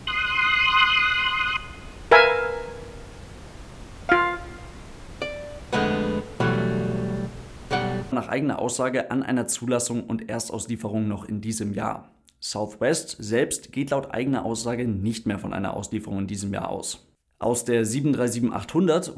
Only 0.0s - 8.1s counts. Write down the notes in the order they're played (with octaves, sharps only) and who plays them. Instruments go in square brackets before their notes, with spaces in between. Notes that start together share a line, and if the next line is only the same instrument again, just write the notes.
[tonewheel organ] C6 D#6 F#6
[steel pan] A#4 B4 E5 F5 G#5
F4 F5
[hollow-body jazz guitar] D5
F2 D3 G#3 A3 B3
B2 E3 F#3 G3 A3
B1 G3 D5 F#5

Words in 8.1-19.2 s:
nach eigener Aussage an einer Zulassung und Erstauslieferung noch in diesem Jahr. Southwest selbst geht laut eigener Aussage nicht mehr von einer Auslieferung in diesem Jahr aus. Aus der 737-800